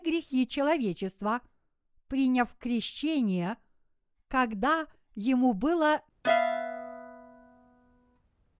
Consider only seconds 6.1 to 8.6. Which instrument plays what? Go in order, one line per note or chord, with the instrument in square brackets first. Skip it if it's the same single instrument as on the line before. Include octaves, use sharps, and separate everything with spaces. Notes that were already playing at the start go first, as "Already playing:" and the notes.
[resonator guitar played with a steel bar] B3 E5 F5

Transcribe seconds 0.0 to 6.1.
грехи человечества, приняв крещение, когда ему было